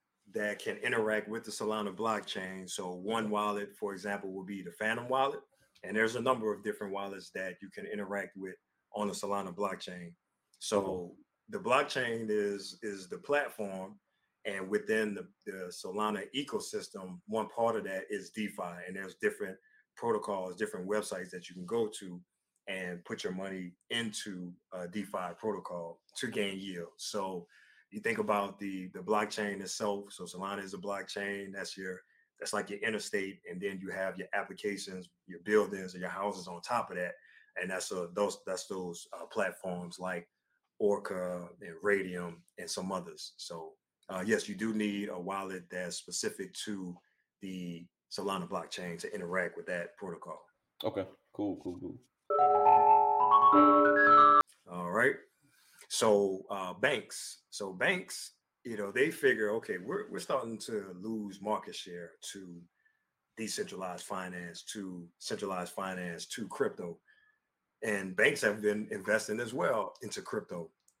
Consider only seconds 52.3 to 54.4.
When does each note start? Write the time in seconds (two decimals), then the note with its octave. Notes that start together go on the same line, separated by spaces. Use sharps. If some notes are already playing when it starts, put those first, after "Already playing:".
Already playing: G#4 D5 E6
52.39 F#5
52.55 G#5
52.65 A5
52.76 A5
53.20 B5
53.31 C#6
53.42 C#6
53.52 D4 G#4 D5 E6
53.85 F#6
53.96 G#6
54.07 E6
54.17 D6